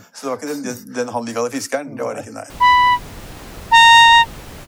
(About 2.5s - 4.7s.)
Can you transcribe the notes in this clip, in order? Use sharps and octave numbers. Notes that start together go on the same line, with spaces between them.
B5
A#5